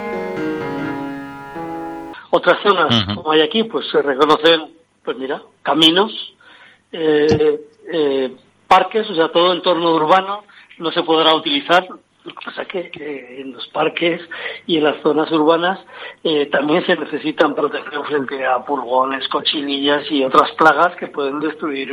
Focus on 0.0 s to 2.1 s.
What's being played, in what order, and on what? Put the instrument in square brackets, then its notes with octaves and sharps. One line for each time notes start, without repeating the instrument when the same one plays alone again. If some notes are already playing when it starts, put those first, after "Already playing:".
Already playing: [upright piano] G#3 A#3
F#3
D#3
C#3
D#3
C#3
E3